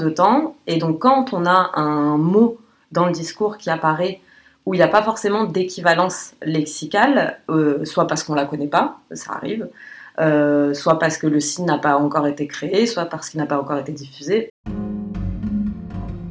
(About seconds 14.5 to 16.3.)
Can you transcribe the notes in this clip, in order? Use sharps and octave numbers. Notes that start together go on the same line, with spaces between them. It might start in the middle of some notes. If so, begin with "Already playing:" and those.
G#2 F#3
G1 F#2
G#3 C#4
F2
G1 F#2
F3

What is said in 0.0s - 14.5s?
de temps, et donc quand on a un mot dans le discours qui apparaît où il n'y a pas forcément d'équivalence lexicale, euh, soit parce qu'on la connaît pas, ça arrive, euh, soit parce que le signe n'a pas encore été créé, soit parce qu'il n'a pas encore été diffusé,